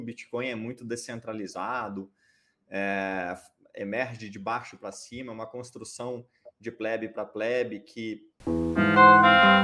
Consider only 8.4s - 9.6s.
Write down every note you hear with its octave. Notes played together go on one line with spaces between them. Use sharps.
E2
G#2 E3 F3
C5 F#5 C6
C4 F5
G2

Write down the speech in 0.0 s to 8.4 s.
Bitcoin é muito descentralizado, é, emerge de baixo para cima, uma construção de plebe para plebe que